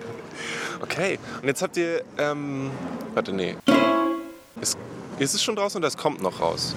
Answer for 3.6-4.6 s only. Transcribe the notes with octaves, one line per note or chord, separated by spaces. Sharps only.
C#4 E4 C5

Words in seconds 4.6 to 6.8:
Ist, ist es schon draußen oder es kommt noch raus?